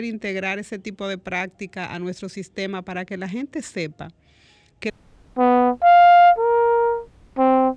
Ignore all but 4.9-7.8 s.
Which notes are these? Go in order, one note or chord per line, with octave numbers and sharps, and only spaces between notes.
B3
F5
A#4
C4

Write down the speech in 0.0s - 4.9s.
integrar ese tipo de práctica a nuestro sistema para que la gente sepa que